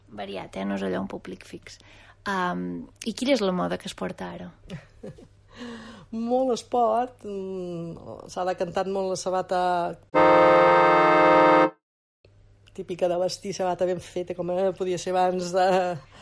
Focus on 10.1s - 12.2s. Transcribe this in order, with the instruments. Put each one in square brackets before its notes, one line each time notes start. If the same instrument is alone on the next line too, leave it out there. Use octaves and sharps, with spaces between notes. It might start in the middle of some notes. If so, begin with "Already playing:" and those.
[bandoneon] D#3 F3 D#4 A4 C5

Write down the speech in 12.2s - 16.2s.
típica de vestir, sabata ben feta, com eh, podia ser abans de,